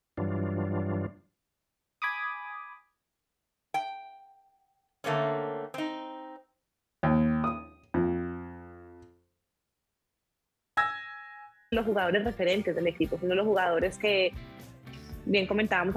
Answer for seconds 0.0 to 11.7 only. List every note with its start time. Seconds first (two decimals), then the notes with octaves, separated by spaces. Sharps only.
0.17 G2 E3 F#3 G3 D4 F4
2.02 G#5 B5 D6 D#6
3.74 G5
5.04 D3 A3 A#3 C4 C#4
5.74 C4 D#4
7.03 D#2
7.44 D#6
7.94 F2
10.77 G#5 E6 G#6 A#6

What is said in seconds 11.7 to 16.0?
los jugadores referentes del equipo, es uno de los jugadores que, bien comentábamos